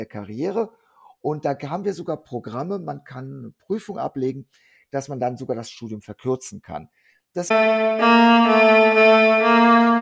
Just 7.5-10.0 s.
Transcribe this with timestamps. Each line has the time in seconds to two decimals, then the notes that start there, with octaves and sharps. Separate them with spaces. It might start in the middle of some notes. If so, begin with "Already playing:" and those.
Already playing: A3
7.99 A#3
8.47 A3
8.94 A3
9.42 A#3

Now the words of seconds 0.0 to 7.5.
der Karriere. Und da haben wir sogar Programme, man kann eine Prüfung ablegen, dass man dann sogar das Studium verkürzen kann. Das